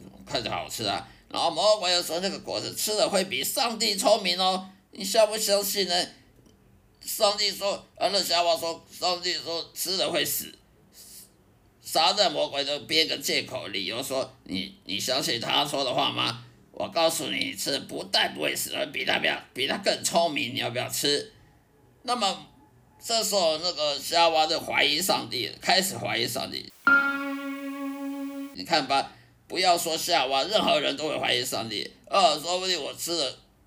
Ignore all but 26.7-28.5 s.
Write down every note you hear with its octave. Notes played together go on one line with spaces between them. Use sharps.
C#4 F6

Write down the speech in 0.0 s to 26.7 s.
看着好吃啊。”然后魔鬼又说：“那个果实吃了会比上帝聪明哦，你相不相信呢？”上帝说：“啊，那夏娃说，上帝说吃了会死。”撒旦魔鬼都编个借口理由说：“你你相信他说的话吗？”我告诉你，吃不但不会死，而比他比他更聪明，你要不要吃？那么。这时候，那个夏娃就怀疑上帝，开始怀疑上帝。